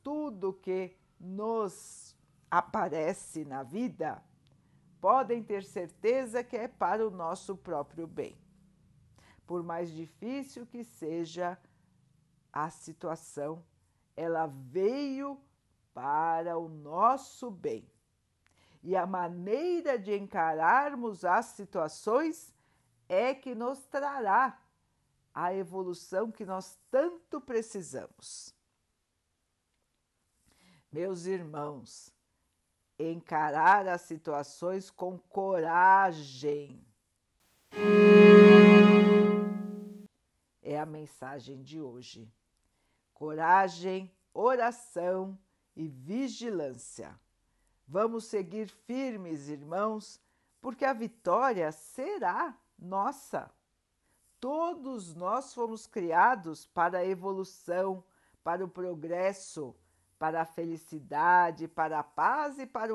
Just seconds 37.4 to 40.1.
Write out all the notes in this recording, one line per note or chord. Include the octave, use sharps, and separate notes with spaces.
F#3 G#3 G#4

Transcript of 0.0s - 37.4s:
tudo que nos aparece na vida, podem ter certeza que é para o nosso próprio bem. Por mais difícil que seja a situação, ela veio para o nosso bem. E a maneira de encararmos as situações é que nos trará a evolução que nós tanto precisamos. Meus irmãos, encarar as situações com coragem